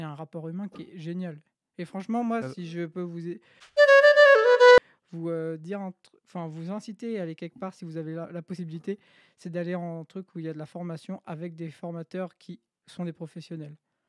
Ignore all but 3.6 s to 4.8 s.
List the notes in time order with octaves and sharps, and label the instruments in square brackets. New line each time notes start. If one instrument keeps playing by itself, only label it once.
[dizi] D5
C#5
D5
D5
C#5
A4
B4
B4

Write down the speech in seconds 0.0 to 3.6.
Il y a un rapport humain qui est génial. Et franchement, moi, si je peux vous